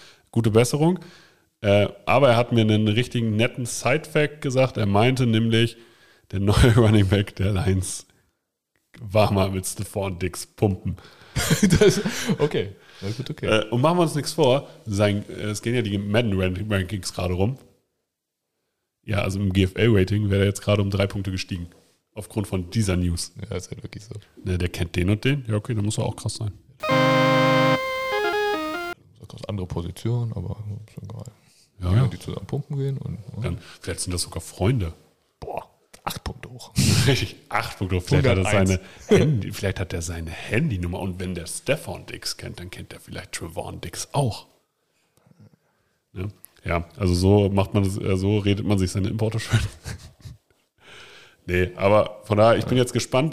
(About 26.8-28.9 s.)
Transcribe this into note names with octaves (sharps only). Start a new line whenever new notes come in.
D#5
C3 D#3 C4 C5
G#4
F4
G#4
D#4
F4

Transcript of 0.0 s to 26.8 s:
Gute Besserung. Äh, aber er hat mir einen richtigen netten Side-Fact gesagt. Er meinte nämlich, der neue Running Back der Lions war mal mit Stephon Dix pumpen. Das, okay, na gut, okay. Äh, und machen wir uns nichts vor, sein, äh, es gehen ja die Madden-Rankings gerade rum. Ja, also im GFL-Rating wäre er jetzt gerade um drei Punkte gestiegen. Aufgrund von dieser News. ja, ist halt wirklich so. Ne, der kennt den und den. Ja, okay, dann muss er auch krass sein.